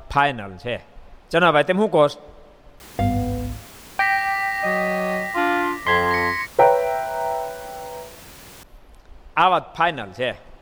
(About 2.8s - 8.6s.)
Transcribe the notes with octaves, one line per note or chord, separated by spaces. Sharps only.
G#1 C#2 G2 B3 F5
G5 D6 A#6 B6
F#3 D#5
D4 F4
F2 C6 G#6 B6
A#6 C#7
B4 C#5 E5 G5 A#5